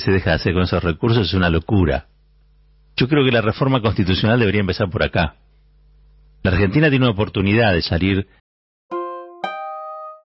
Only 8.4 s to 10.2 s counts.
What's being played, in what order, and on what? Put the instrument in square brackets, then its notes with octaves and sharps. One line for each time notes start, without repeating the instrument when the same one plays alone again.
[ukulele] F4 [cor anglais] C5
[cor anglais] D#5 [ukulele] G5